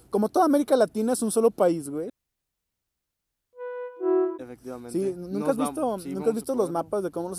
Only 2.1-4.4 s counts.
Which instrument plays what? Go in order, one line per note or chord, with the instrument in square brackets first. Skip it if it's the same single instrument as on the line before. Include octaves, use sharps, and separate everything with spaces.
[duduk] B4
[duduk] E4 [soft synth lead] F#4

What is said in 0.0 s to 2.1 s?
Como toda América Latina es un solo país, güey.